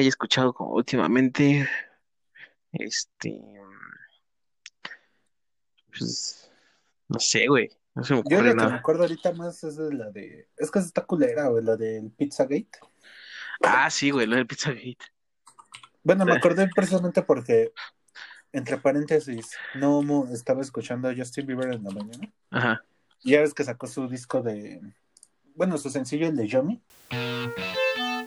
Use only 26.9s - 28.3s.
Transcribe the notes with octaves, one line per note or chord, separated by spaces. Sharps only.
B2 A#4
F#2 E5
A4 C5
B3 A4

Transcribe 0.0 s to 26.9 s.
haya escuchado como últimamente. Este. Pues. No sé, güey. No se me Yo ocurre la que me nada. acuerdo ahorita más es de la de. Es que está culera, güey, la del Pizzagate. Ah, sí, güey, lo del Pizzagate. Bueno, me acordé precisamente porque, entre paréntesis, no estaba escuchando a Justin Bieber en la mañana. Ajá, Y ya ves que sacó su disco de. Bueno, su sencillo, el de Yomi.